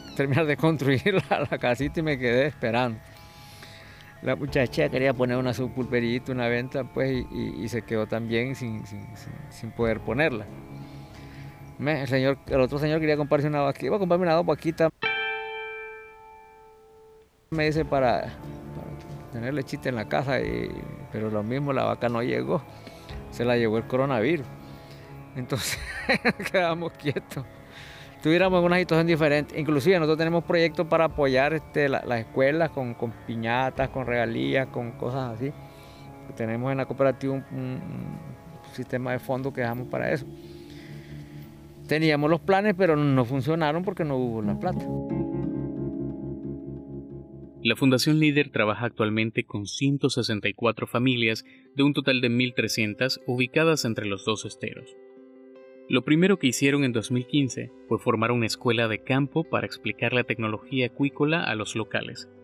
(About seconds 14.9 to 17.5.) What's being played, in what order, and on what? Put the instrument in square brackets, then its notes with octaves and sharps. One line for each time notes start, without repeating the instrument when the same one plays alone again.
[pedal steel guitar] A4 G5 A5